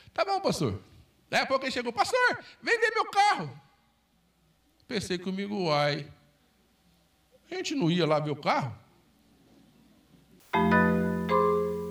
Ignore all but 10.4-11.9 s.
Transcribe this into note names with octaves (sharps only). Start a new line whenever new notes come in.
F2 F3 A3 D#4 G4 B5
B4 D#5 B5 D#6 F#6 A6
G#4 C5 B5 C6 D6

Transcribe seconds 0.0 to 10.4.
Tá bom, pastor. Daí a pouco ele chegou, pastor, vem ver meu carro. Pensei comigo, uai, a gente não ia lá ver o carro?